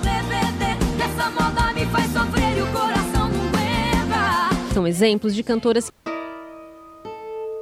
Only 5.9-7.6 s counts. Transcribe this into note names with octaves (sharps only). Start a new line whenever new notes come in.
E4 A#4 D5 D#5
A4